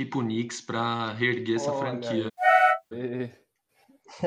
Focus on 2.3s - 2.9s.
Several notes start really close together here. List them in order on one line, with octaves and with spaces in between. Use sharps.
F#5 D#5 E5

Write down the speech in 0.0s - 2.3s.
ir pro Knicks para reerguer essa Olha franquia.